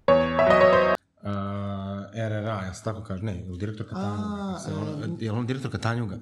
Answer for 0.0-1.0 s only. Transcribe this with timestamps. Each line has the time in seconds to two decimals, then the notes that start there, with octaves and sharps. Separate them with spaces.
0.08 E2 C#5
0.39 E5
0.46 F#3 D#5
0.61 C#5
0.73 C5